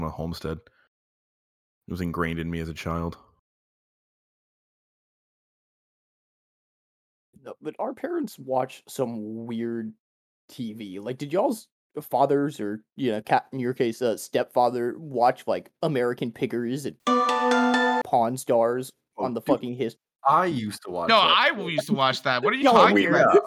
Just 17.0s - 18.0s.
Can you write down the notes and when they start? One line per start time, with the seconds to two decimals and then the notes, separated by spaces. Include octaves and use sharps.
17.07 B3 D5
17.29 A5
17.51 F5
17.74 A5